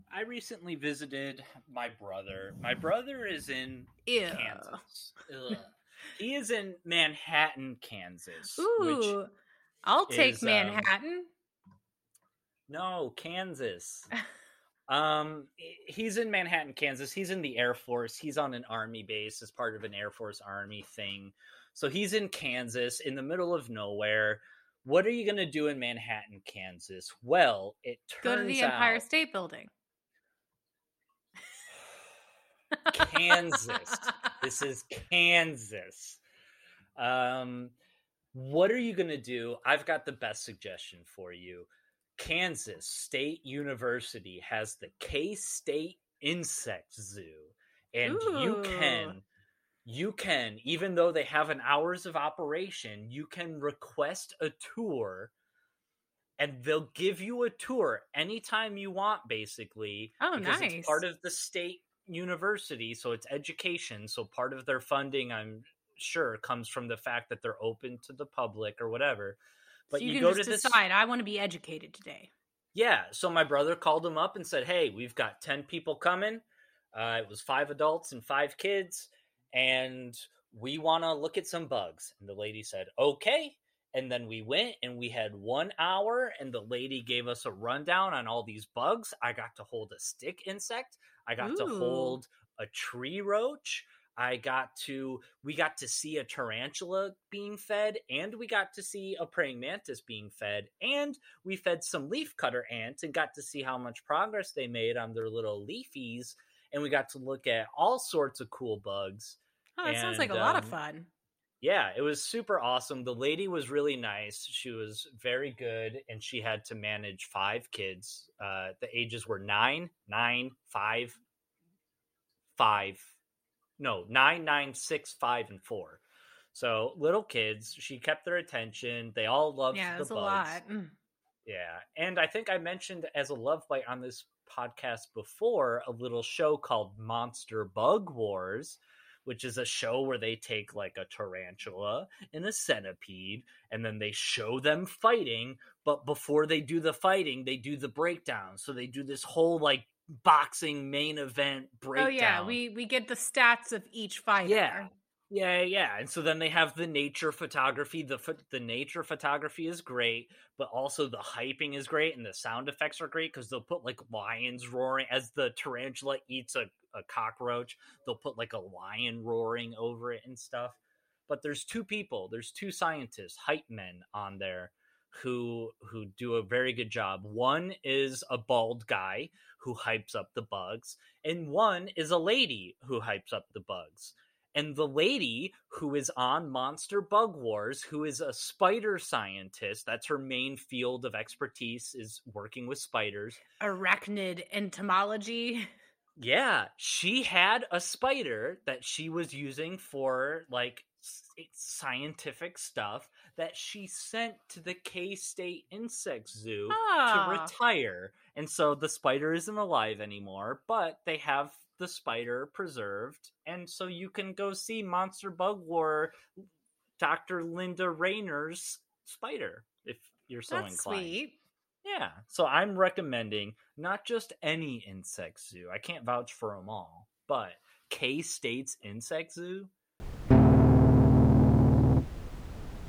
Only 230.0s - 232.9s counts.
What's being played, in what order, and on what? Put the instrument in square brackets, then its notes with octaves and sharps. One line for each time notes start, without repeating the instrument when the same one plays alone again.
[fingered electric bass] D2 A2 C3